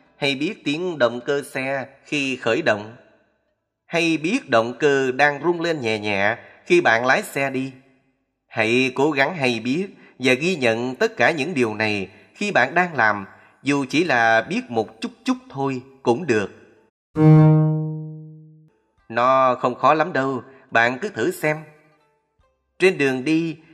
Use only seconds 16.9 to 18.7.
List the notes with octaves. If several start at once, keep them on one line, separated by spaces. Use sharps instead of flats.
D#3